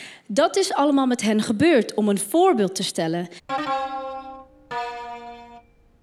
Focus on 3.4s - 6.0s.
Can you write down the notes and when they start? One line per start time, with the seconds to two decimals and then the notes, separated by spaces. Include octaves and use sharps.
3.49 C4
3.58 D4
3.66 C4
4.71 A#3